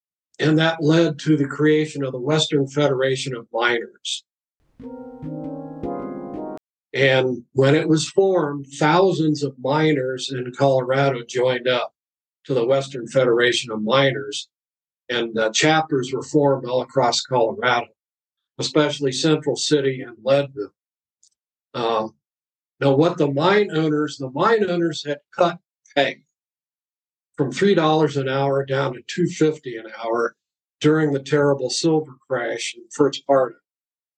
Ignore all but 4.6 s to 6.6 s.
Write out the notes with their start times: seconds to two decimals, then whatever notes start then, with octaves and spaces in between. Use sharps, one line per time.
4.80 B3 C4 A#4
5.22 D#3 C4 D4
5.44 C#4
5.83 G3 B3 C#4 F4 G#4 B4
5.99 G#3 C4
6.34 D#4 F#4 A#4